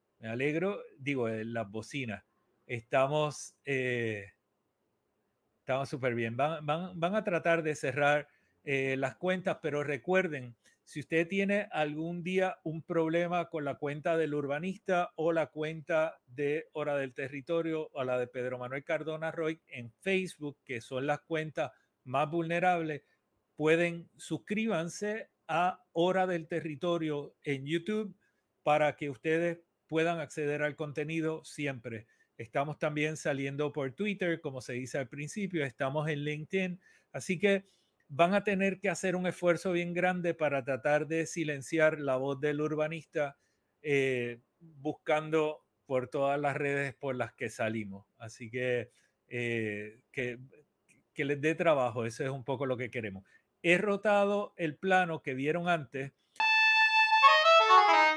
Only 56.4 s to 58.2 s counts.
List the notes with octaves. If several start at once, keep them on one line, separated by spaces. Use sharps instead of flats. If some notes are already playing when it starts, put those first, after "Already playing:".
Already playing: A5
A5
C#5
D#5
E5
A4
F#4
G#4
E4
D#4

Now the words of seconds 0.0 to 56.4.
Me alegro. Digo, las bocinas. Estamos, estamos súper bien. Van, van, a tratar de cerrar las cuentas, pero recuerden, si usted tiene algún día un problema con la cuenta del urbanista o la cuenta de Hora del Territorio o la de Pedro Manuel Cardona Roy en Facebook, que son las cuentas más vulnerables, pueden suscríbanse a Hora del Territorio en YouTube para que ustedes puedan acceder al contenido siempre. Estamos también saliendo por Twitter, como se dice al principio, estamos en LinkedIn, así que van a tener que hacer un esfuerzo bien grande para tratar de silenciar la voz del urbanista eh, buscando por todas las redes por las que salimos. Así que, eh, que, que les dé trabajo, eso es un poco lo que queremos. He rotado el plano que vieron antes